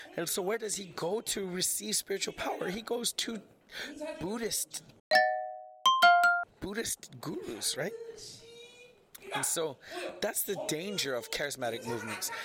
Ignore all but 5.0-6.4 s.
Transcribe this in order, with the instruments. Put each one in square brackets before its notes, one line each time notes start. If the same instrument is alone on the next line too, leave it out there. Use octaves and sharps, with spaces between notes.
[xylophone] D#5 F#5 A6
C6
F5 F6 G7
F6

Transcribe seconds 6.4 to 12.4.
buddhist gurus right? And so that's the danger of charismatic movements.